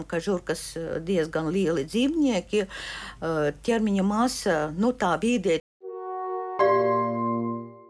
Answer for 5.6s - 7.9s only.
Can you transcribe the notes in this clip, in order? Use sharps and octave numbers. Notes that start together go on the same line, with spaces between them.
F#4 A#4
A#2 G4 D5 F5 C6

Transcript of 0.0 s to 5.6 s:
ka žurkas diezgan lieli dzīvnieki, ķermeņa masa nu, tā vidē